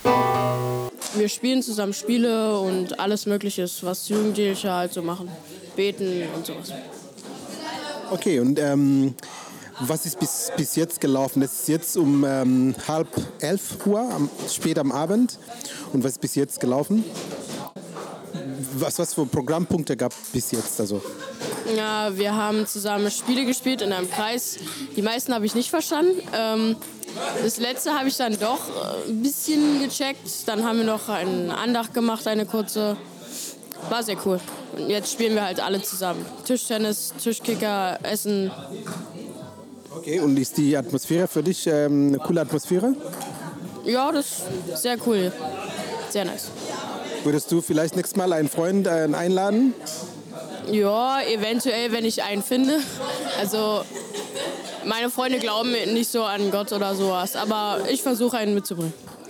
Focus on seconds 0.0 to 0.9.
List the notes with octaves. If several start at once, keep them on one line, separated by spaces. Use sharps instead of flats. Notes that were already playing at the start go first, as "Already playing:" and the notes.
B2 A3 B3 G4 B4
B2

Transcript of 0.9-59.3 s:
wir spielen zusammen Spiele und alles Mögliche, was Jugendliche halt so machen. Beten und sowas. Okay, und ähm, was ist bis, bis jetzt gelaufen? Es ist jetzt um ähm, halb elf Uhr, am, spät am Abend. Und was ist bis jetzt gelaufen? Was, was für Programmpunkte gab es bis jetzt? Also, Ja, wir haben zusammen Spiele gespielt in einem Kreis. Die meisten habe ich nicht verstanden. Ähm, das letzte habe ich dann doch äh, ein bisschen gecheckt. Dann haben wir noch eine Andacht gemacht, eine kurze. War sehr cool. Und jetzt spielen wir halt alle zusammen. Tischtennis, Tischkicker, Essen. Okay, und ist die Atmosphäre für dich ähm, eine coole Atmosphäre? Ja, das ist sehr cool. Sehr nice. Würdest du vielleicht nächstes Mal einen Freund äh, einladen? Ja, eventuell, wenn ich einen finde. Also, meine Freunde glauben nicht so an Gott oder sowas. Aber ich versuche einen mitzubringen.